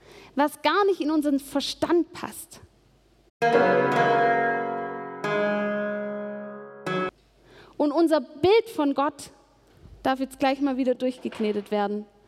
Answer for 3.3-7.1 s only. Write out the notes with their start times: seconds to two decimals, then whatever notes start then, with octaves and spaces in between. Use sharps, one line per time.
3.42 A#3
3.52 C#3 F#3 B3 C#4 F#4 B4
3.92 G#3
3.96 A#3
5.24 G#3
6.86 F#3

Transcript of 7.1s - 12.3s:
Und unser Bild von Gott darf jetzt gleich mal wieder durchgeknetet werden,